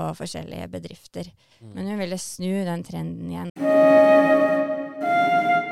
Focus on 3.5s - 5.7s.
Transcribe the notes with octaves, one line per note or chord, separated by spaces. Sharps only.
C#4 D#5
F5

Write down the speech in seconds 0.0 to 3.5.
forskjellige bedrifter. Men hun ville snu den trenden igjen